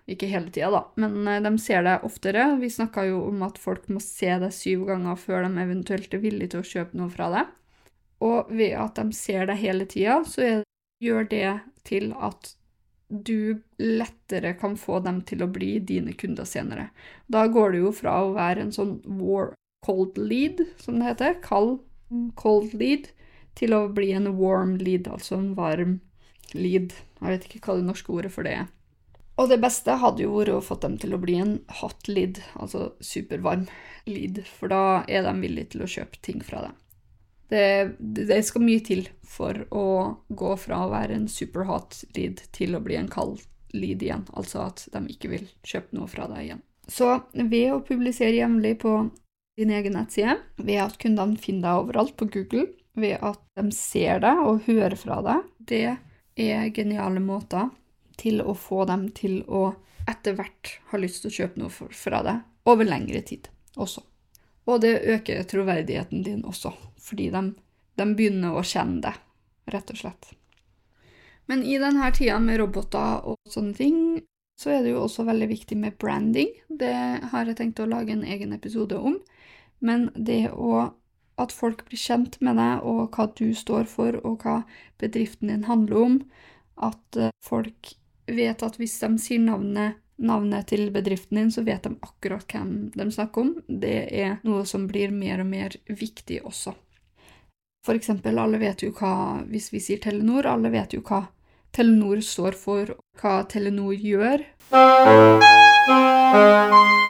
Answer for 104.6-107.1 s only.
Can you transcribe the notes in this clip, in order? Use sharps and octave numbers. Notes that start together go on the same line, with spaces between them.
C4
A2
G#5
C4
G#3
C6